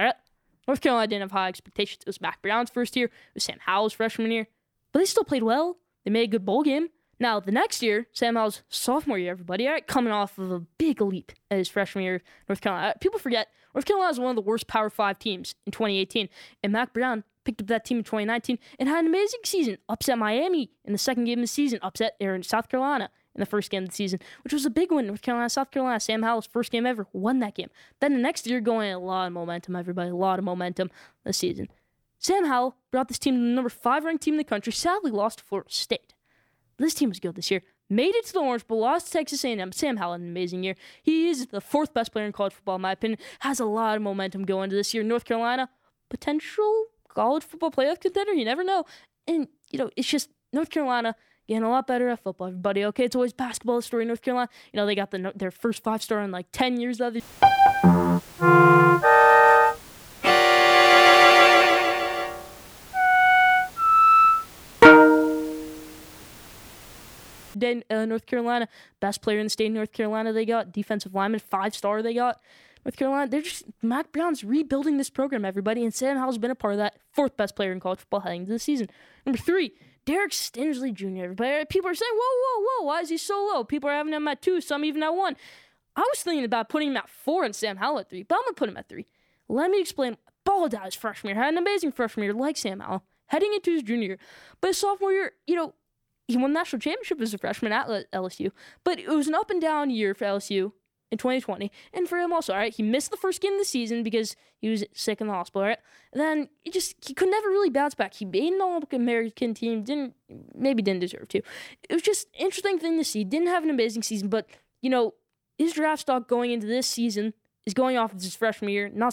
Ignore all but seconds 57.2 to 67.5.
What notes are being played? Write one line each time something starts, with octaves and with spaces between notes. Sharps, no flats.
G5
G5
F2
D3 E3 F4
A#4 D5 D#5 G5 A5
F4 G4 A#4 C#5 D5 F#5
F#5
E6
D#4 A#4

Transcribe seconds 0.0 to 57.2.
All right, North Carolina didn't have high expectations. It was Mack Brown's first year. It was Sam Howell's freshman year, but they still played well. They made a good bowl game. Now, the next year, Sam Howell's sophomore year, everybody, all right, coming off of a big leap at his freshman year, North Carolina. Uh, people forget, North Carolina was one of the worst Power 5 teams in 2018, and Mack Brown picked up that team in 2019 and had an amazing season. Upset Miami in the second game of the season, upset Aaron South Carolina in the first game of the season, which was a big win. North Carolina, South Carolina, Sam Howell's first game ever, won that game. Then the next year, going a lot of momentum, everybody, a lot of momentum this season. Sam Howell brought this team to the number five ranked team in the country, sadly lost to Florida State. This team was good this year. Made it to the Orange Bowl, lost to Texas A&M. Sam Howell, an amazing year. He is the fourth best player in college football, in my opinion. Has a lot of momentum going into this year. North Carolina, potential college football playoff contender. You never know. And, you know, it's just North Carolina getting a lot better at football, everybody. Okay, it's always basketball story North Carolina. You know, they got the, their first five star in like 10 years the other